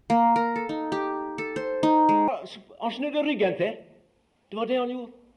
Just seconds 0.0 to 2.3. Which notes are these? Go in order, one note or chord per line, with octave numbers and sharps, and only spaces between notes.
A#3
A#4
A4
D#4
G4
A4
C5
D#4
G#3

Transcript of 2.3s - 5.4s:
Han snudde ryggen til. Det var det han gjorde.